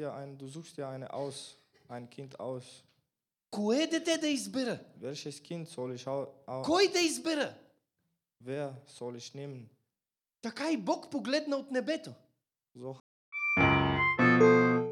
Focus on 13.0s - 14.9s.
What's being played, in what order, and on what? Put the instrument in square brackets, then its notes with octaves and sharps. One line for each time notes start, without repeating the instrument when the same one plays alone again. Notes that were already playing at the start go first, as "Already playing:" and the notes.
[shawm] D6
[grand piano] C#2 F#2
[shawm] C6
[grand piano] B2 F3 [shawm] A4
[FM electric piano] A4 [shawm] C5